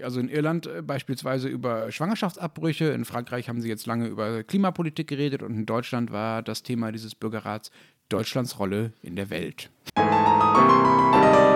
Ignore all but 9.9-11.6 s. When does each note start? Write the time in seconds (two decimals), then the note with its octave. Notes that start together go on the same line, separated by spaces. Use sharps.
9.96 G#2 E3 A3 G#5
10.12 A5
10.26 A#5
10.41 D#6
10.55 C3 E3 G3 A#3 C#6
10.69 C6
10.85 B5
10.99 B5
11.13 C#2 C3 D#3 G3 A5
11.23 D#5
11.33 D5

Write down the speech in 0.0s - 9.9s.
Also in Irland äh, beispielsweise über Schwangerschaftsabbrüche, in Frankreich haben sie jetzt lange über Klimapolitik geredet und in Deutschland war das Thema dieses Bürgerrats Deutschlands Rolle in der Welt.